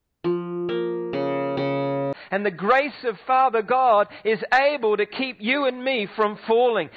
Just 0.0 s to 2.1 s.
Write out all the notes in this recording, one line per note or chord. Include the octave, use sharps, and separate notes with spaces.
F3
A#3
C#3
C#3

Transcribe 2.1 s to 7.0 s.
and the grace of Father God is able to keep you and me from falling.